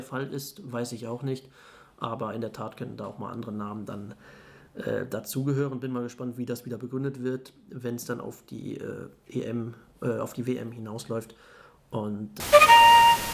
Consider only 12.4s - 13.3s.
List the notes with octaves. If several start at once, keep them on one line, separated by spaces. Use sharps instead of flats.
D5
D#6
A#5